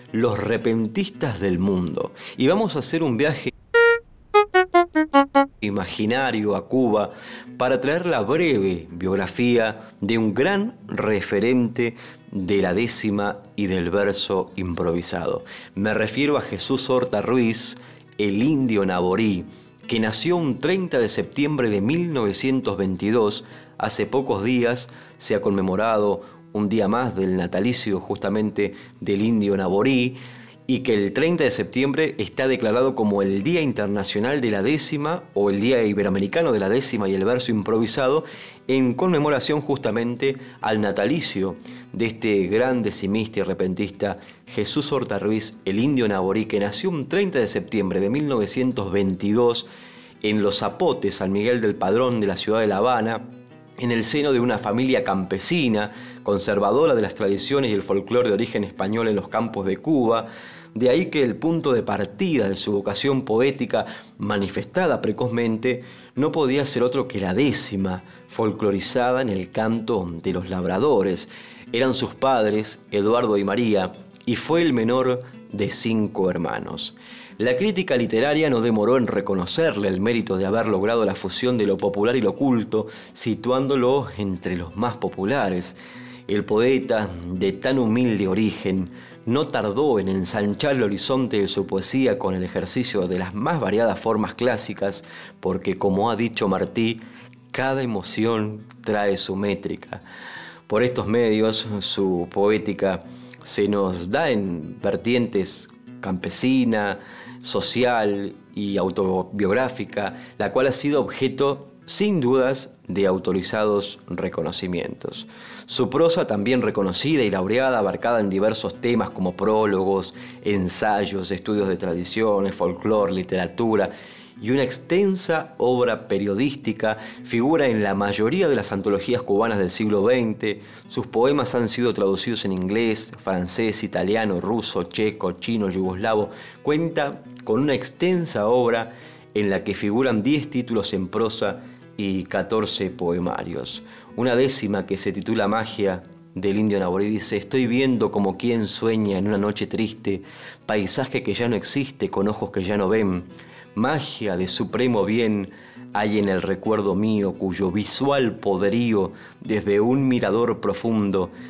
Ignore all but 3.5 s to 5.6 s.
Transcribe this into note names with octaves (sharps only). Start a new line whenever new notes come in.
A#4
G#4
F#4
F4
D#4
C#4
C#4